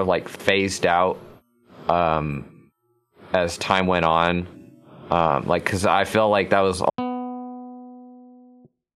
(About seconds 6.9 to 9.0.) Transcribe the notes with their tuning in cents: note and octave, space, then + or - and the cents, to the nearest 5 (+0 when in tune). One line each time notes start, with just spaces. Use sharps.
B3 +10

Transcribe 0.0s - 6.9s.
of like phased out um as time went on. Um, like because i feel like that was a